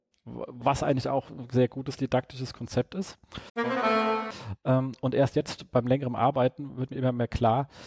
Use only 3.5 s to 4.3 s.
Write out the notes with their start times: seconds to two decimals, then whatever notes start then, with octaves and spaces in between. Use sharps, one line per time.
3.58 A#3
3.64 B2
3.70 C4
3.77 B3
3.83 A3